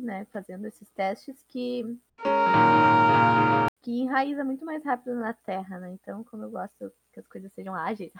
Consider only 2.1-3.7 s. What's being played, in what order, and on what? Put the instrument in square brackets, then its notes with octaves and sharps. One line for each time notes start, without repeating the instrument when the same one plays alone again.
[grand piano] G#3 C#4 [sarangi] A#4
[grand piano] F#3
A#2 D#3
G#2
A#2
C#3
A#2
G#2 C#3
C#3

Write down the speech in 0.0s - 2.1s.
né, fazendo esses testes, que,